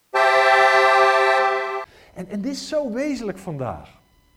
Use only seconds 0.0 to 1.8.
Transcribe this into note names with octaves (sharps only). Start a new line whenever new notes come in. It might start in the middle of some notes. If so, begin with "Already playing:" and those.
G4 C5 E5 G5 A5